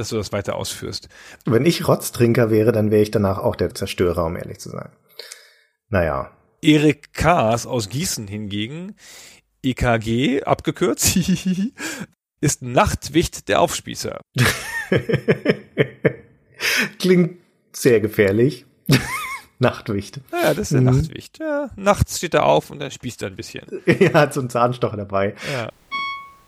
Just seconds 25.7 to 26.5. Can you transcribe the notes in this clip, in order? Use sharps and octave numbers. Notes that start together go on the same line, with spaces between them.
C#6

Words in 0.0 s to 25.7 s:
dass du das weiter ausführst. Wenn ich Rotztrinker wäre, dann wäre ich danach auch der Zerstörer, um ehrlich zu sein. Naja. Erik Kaas aus Gießen hingegen, EKG abgekürzt, ist Nachtwicht der Aufspießer. Klingt sehr gefährlich. Nachtwicht. Ja, das ist der Mhm. Nachtwicht. Ja, nachts steht er auf und dann spießt er ein bisschen. Er hat so einen Zahnstocher dabei. Ja.